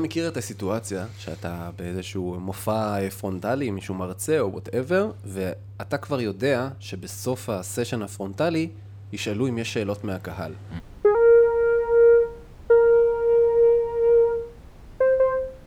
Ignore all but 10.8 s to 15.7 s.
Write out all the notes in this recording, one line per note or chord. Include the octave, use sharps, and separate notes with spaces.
G#4
A#4
A#4
C5
C5